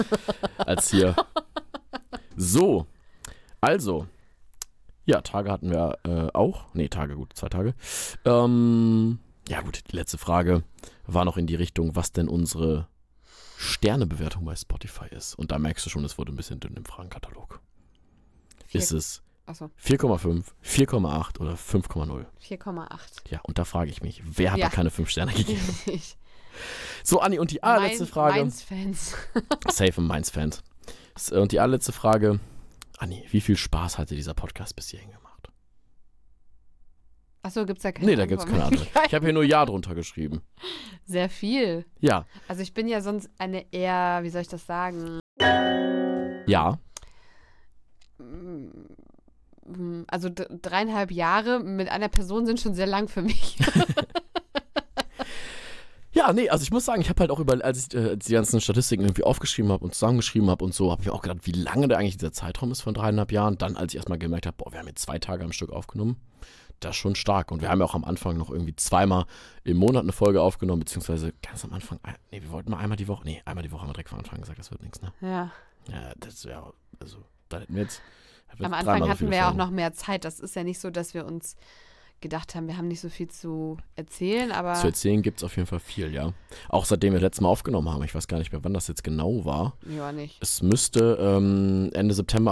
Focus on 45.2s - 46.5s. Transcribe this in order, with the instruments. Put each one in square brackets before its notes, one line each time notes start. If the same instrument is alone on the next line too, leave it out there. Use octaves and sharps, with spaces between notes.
[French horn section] F#3 C4 [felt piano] G4 D#5 F#5 [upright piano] G#6 A#6 F#7